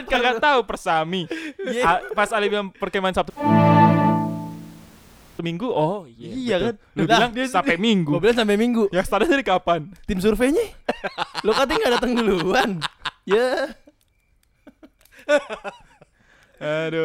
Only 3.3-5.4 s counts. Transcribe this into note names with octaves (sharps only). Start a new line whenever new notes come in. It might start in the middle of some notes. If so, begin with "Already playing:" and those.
A2 E3 D4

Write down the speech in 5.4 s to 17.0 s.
Minggu, oh iya. Iya betul. kan? Lu Nah, bilang dia- sampai Gue minggu. bilang sampai minggu. Yang startnya dari kapan? Tim surveinya, lu katanya nggak datang duluan. Ya. Aduh.